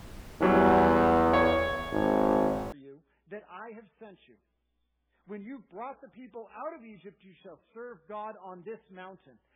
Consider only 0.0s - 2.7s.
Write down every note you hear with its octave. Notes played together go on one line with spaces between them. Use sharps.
E2 E3 F#3 G3
C#5
G#1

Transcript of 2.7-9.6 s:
you that I have sent you. When you brought the people out of Egypt, you shall serve God on this mountain.